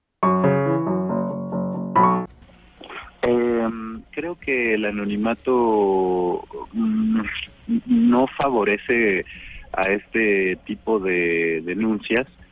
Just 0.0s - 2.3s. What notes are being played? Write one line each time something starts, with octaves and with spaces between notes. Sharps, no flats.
F#2 C#6
C#3
E3
F#2
F#1
F#1
F#1
F#1
B1 B5
C#6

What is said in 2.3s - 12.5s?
Em, creo que el anonimato mm, no favorece a este tipo de denuncias,